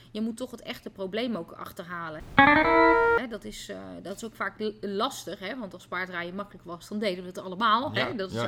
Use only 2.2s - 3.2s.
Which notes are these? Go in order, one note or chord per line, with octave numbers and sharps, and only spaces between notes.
C#4
D4
D#4
E4 A#4